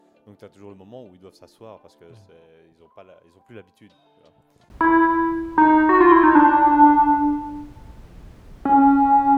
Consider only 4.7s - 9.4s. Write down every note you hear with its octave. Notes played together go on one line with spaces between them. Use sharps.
E4
D#4
F#4
F4
E4
D#4
D4
C#4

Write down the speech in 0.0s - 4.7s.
Donc t'as toujours le moment où ils doivent s'asseoir parce que c'est- ils ont pas la- ils ont plus l'habitude. tu vois.